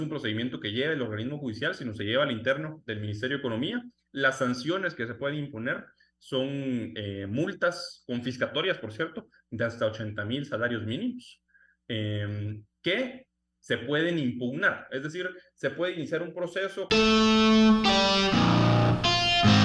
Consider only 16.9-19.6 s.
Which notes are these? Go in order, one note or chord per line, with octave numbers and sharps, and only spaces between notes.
A3 A4
G4 D5
F2 A#2
F4
G#2 C4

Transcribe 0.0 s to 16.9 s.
un procedimiento que lleve el organismo judicial, sino se lleva al interno del Ministerio de Economía. Las sanciones que se pueden imponer son eh, multas confiscatorias, por cierto, de hasta 80 mil salarios mínimos, eh, que se pueden impugnar. Es decir, se puede iniciar un proceso